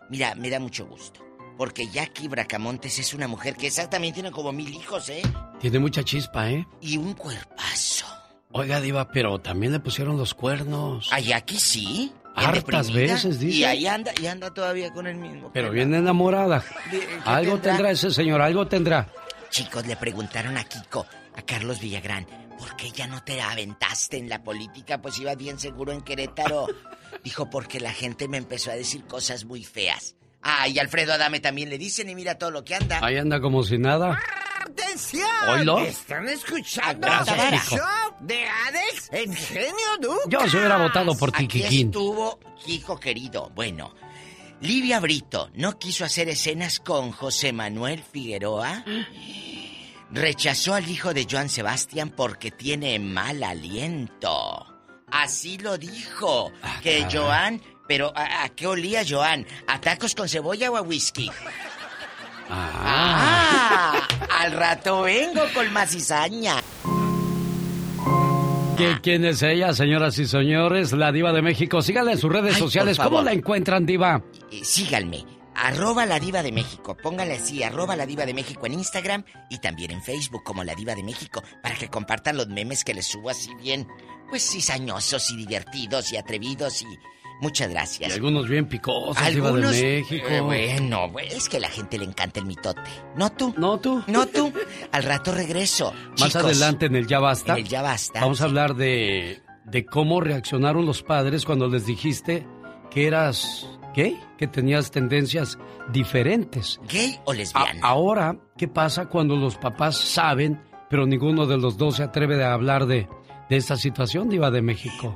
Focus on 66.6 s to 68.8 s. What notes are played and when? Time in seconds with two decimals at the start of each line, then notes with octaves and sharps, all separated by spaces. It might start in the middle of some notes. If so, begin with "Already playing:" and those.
66.84 F2 C#3 F3 G#3 C6
67.99 B5
68.06 E2 C#3 F3 C6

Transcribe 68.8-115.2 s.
¿Qui- ¿Quién es ella, señoras y señores? La diva de México. Síganla en sus redes Ay, sociales. ¿Cómo la encuentran, diva? Eh, síganme. Arroba la diva de México. Póngale así, arroba la diva de México en Instagram y también en Facebook como la diva de México para que compartan los memes que les subo así bien, pues cizañosos y divertidos y atrevidos y muchas Y gracias. algunos bien picosos, diva Algunos, de México. eh, bueno, güey, es que a la gente le encanta el mitote. ¿No tú? ¿No tú? ¿No tú? Al rato regreso. Más Chicos, adelante en el Ya Basta. En el Ya Basta. Vamos a hablar de, de cómo reaccionaron los padres cuando les dijiste que eras gay, que tenías tendencias diferentes. ¿Gay o A- lesbiana? ahora, ¿qué pasa cuando los papás saben, pero ninguno de los dos se atreve a hablar de, de esta situación, Diva de México?